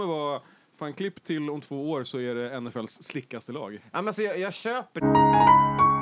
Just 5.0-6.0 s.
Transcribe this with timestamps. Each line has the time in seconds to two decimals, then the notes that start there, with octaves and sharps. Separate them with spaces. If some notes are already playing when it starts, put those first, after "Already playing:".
Already playing: C#2 C#3 G#3 D#4
5.15 A#5
5.33 G#5
5.40 A#5
5.47 B5
5.79 C#6